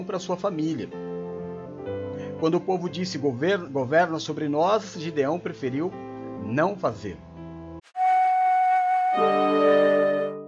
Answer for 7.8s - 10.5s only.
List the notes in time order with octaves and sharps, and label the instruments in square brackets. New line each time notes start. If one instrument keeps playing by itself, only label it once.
[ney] F#5
[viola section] D3 G3 D#5
[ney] D5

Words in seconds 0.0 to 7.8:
para sua família. Quando o povo disse governa, sobre nós, Gideão preferiu não fazer.